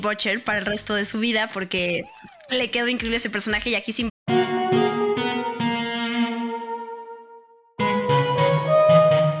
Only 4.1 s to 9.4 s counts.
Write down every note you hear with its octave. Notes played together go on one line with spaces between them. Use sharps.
A#3 F#4
A#3 G#4
B3 A#4
A#3 A#4
G#3 B4
C#3 B4
D#3 C#5
D#5
E3
D#3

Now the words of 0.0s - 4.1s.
Butcher para el resto de su vida porque le quedó increíble ese personaje y aquí sin